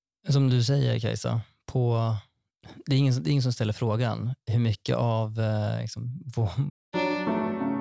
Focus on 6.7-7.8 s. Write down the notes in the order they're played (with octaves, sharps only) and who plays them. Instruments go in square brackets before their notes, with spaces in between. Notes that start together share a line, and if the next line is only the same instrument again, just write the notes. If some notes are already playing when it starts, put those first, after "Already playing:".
[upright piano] F#3 [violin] D4
[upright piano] A3
C#3